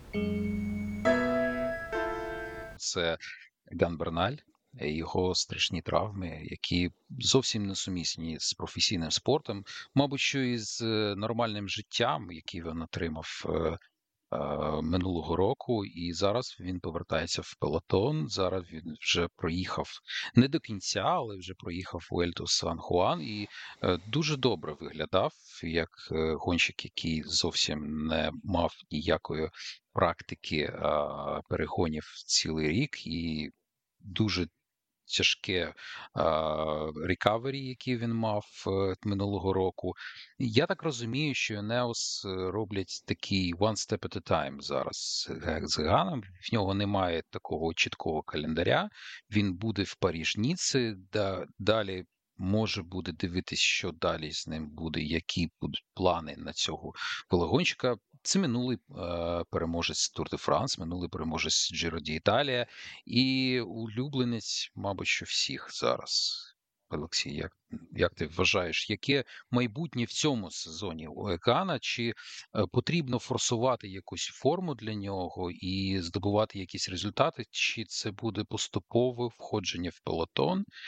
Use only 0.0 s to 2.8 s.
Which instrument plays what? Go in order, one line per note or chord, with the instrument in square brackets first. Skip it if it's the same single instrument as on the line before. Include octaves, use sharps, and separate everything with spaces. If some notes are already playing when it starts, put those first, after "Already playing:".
[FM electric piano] F#2 G#3 C#7
[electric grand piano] B2 B3 A6 [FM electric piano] A#4 G#6 [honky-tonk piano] E5
[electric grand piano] E4 F4 A4 [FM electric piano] G6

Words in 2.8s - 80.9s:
Це Ган Берналь, його страшні травми, які зовсім не сумісні з професійним спортом, мабуть, що і з е, нормальним життям, який він отримав Е, минулого року, і зараз він повертається в пелотон. Зараз він вже проїхав не до кінця, але вже проїхав Уельту Сан Хуан і е, дуже добре виглядав як е, гонщик, який зовсім не мав ніякої практики перегонів цілий рік і дуже тяжке recovery, який він мав е, минулого року. Я так розумію, що Інеос е, роблять такий one step at a time зараз з Ганом. В нього немає такого чіткого календаря. Він буде в Паріж Ніці, да, далі. Може буде дивитись, що далі з ним буде, які будуть плани на цього велогонщика. Це минулий е, переможець Тур де Франс, минулий переможець Джиро Італія і улюбленець, мабуть, що всіх зараз. Олексій, як як ти вважаєш, яке майбутнє в цьому сезоні у Екана? Чи е, потрібно форсувати якусь форму для нього і здобувати якісь результати? Чи це буде поступове входження в пелотон,